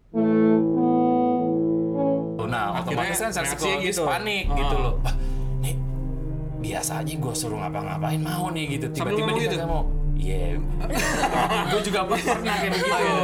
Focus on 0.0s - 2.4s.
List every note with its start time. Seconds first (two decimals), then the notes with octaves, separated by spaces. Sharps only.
0.14 A2 E3 A3
0.75 B3
1.34 A2 E3
1.95 C#4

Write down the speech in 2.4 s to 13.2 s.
Ah. Nah, Akhirnya otomatis kan secara psikologis gitu. panik Ah. gitu loh. Nih biasa aja gue suruh ngapa-ngapain mau nih gitu. Tiba-tiba dia gitu? mau. Iya, gue juga pernah kayak begitu,